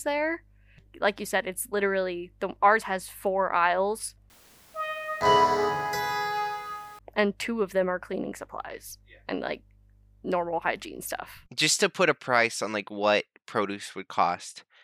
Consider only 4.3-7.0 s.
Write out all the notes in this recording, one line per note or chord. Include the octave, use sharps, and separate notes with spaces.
D#5
E2 G#2 D3 B5
G#4
B4